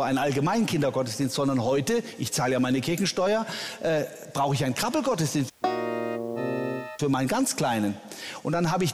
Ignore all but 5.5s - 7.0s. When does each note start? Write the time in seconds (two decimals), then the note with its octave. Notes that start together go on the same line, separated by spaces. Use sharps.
5.64 A#2 D#4 F#4 D#5 F5
6.36 C3 D#5 A5 E6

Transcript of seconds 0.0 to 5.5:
einen allgemeinen Kindergottesdienst, sondern heute, ich zahle ja meine Kirchensteuer, äh, brauche ich einen Krabbelgottesdienst